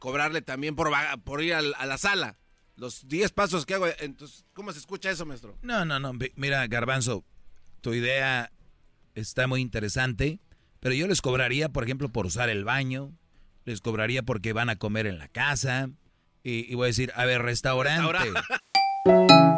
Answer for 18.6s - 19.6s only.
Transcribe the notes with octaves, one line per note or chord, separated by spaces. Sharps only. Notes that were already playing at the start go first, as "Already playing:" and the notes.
G5
F#3 E5
C#3 E3 E5 G#5 E6